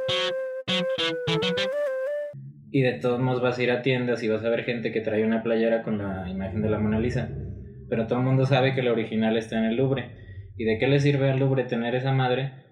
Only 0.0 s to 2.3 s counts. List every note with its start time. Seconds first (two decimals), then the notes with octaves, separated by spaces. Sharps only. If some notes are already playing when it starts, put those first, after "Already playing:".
Already playing: C5
0.09 F#3
0.68 F#3 C5
0.98 E3 B4
1.27 E3 A4
1.42 F#3 B4
1.58 G3 C5
1.73 D5
1.87 C5
2.07 D5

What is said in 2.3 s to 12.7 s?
Y de todos modos vas a ir a tiendas y vas a ver gente que trae una playera con la imagen de la Mona Lisa. Pero todo el mundo sabe que la original está en el Louvre. ¿Y de qué le sirve al Louvre tener esa madre?